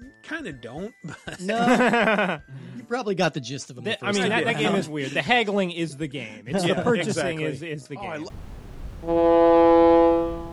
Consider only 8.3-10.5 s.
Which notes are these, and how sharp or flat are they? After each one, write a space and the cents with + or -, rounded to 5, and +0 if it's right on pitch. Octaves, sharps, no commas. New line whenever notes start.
E3 +30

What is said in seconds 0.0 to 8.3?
kind of don't but No, you probably got the gist of them. the That- I mean, that, that game is weird. The haggling is the game. It's Yeah, the purchasing exactly. is, is the Oh, game.